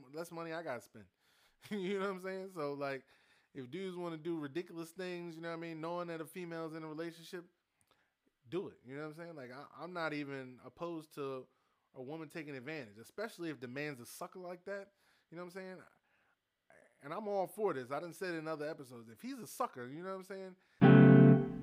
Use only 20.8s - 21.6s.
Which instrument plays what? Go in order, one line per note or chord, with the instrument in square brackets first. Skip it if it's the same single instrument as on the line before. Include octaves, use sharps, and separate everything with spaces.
[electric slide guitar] C#3 F3 F#3 A3 B3 G4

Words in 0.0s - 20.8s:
less money I gotta spend. you know what I'm saying? So like, if dudes want to do ridiculous things, you know what I mean, knowing that a female's in a relationship, do it. You know what I'm saying? Like I, am not even opposed to a woman taking advantage, especially if the man's a sucker like that. You know what I'm saying? And I'm all for this. I didn't say it in other episodes. If he's a sucker, you know what I'm saying?